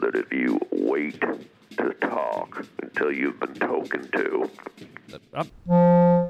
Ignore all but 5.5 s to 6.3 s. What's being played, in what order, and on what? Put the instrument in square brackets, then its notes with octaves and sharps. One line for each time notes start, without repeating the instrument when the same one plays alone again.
[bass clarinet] F3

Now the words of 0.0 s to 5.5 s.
that if you wait to talk until you've been spoken to. Um,